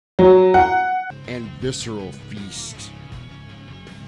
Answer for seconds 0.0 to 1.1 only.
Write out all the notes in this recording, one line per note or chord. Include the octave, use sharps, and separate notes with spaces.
F#3
F#5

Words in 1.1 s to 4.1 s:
and visceral feast.